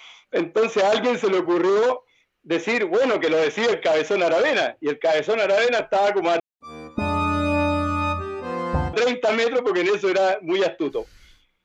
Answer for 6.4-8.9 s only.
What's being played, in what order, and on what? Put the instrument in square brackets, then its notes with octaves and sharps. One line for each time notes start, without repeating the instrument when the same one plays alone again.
[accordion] D#2 D6
[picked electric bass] F2 G#3 [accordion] D4 D#6
[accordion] G4
F3 B3 C5
[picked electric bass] C2 F2 D3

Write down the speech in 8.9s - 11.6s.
30 metros porque en eso era muy astuto.